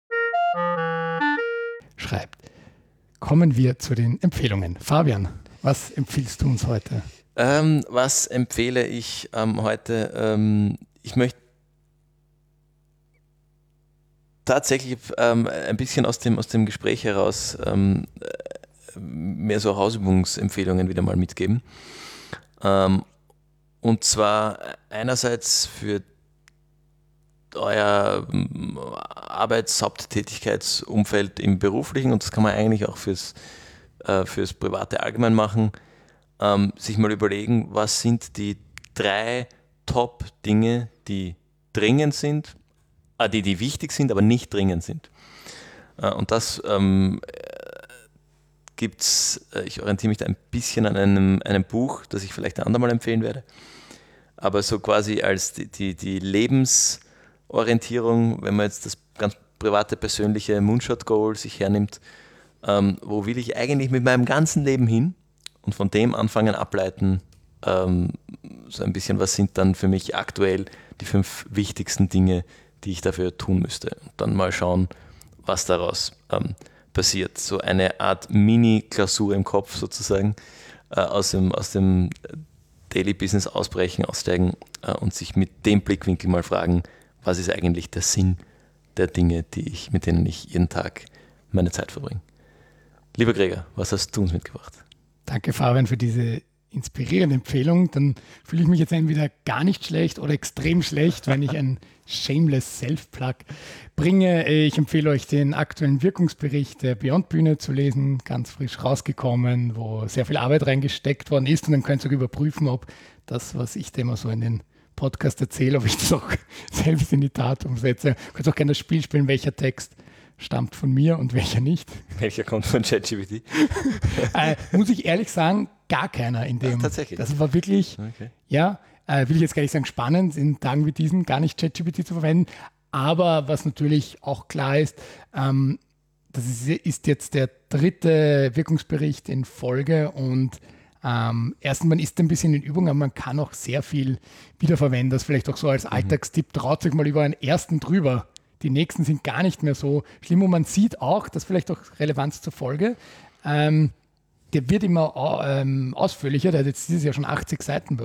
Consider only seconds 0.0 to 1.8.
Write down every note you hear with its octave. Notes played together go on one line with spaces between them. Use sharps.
A#4
F5
F3
E3
D4
A#4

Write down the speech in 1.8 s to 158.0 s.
schreibt. Kommen wir zu den Empfehlungen. Fabian, was empfiehlst du uns heute? Ähm, was empfehle ich ähm, heute? Ähm, ich möchte tatsächlich ähm, ein bisschen aus dem, aus dem Gespräch heraus ähm, mehr so Hausübungsempfehlungen wieder mal mitgeben. Ähm, und zwar einerseits für euer ähm, Arbeitshaupttätigkeitsumfeld im beruflichen und das kann man eigentlich auch fürs, äh, fürs private allgemein machen, ähm, sich mal überlegen, was sind die drei Top-Dinge, die dringend sind, äh, die, die wichtig sind, aber nicht dringend sind. Äh, und das ähm, gibt es, äh, ich orientiere mich da ein bisschen an einem, einem Buch, das ich vielleicht ein andermal empfehlen werde, aber so quasi als die, die, die Lebensorientierung, wenn man jetzt das ganz private, persönliche Moonshot-Goal sich hernimmt, ähm, wo will ich eigentlich mit meinem ganzen Leben hin und von dem anfangen ableiten, ähm, so ein bisschen, was sind dann für mich aktuell die fünf wichtigsten Dinge, die ich dafür tun müsste. Und dann mal schauen, was daraus ähm, passiert. So eine Art Mini-Klausur im Kopf sozusagen, äh, aus, dem, aus dem Daily Business ausbrechen, aussteigen äh, und sich mit dem Blickwinkel mal fragen, was ist eigentlich der Sinn der Dinge, die ich, mit denen ich jeden Tag meine Zeit verbringe. Lieber Gregor, was hast du uns mitgebracht? Danke, Fabian, für diese inspirierende Empfehlung, dann fühle ich mich jetzt entweder gar nicht schlecht oder extrem schlecht, wenn ich ein shameless Self-Plug bringe. Ich empfehle euch den aktuellen Wirkungsbericht der Beyond Bühne zu lesen, ganz frisch rausgekommen, wo sehr viel Arbeit reingesteckt worden ist und dann könnt ihr auch überprüfen, ob das, was ich da immer so in den Podcast erzähle, ob ich das auch selbst in die Tat umsetze. Ihr könnt auch gerne das Spiel spielen, welcher Text stammt von mir und welcher nicht. Welcher kommt von ChatGPT? äh, muss ich ehrlich sagen, gar keiner in dem. Ach, tatsächlich. Das war wirklich, Okay. ja, äh, will ich jetzt gar nicht sagen, spannend, in Tagen wie diesen gar nicht ChatGPT zu verwenden. Aber was natürlich auch klar ist, ähm, das ist, ist jetzt der dritte Wirkungsbericht in Folge und ähm, erstens, man ist ein bisschen in Übung, aber man kann auch sehr viel wiederverwenden. Das vielleicht auch so als Alltagstipp, traut sich mal über einen ersten drüber. Die nächsten sind gar nicht mehr so schlimm und man sieht auch, das vielleicht auch Relevanz zur Folge, ähm, der wird immer au- ähm, ausführlicher, der hat jetzt dieses Jahr schon 80 Seiten bei